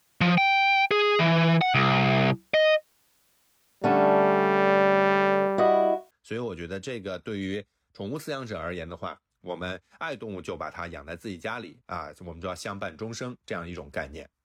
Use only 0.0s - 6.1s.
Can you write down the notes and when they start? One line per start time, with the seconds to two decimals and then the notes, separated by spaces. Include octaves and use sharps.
0.21 F3
0.38 G5
0.91 G#4
1.19 E3
1.61 F#5
1.74 C2
2.54 D#5
3.84 D3 G3 A3 C#4
5.58 E4 F#4 D#5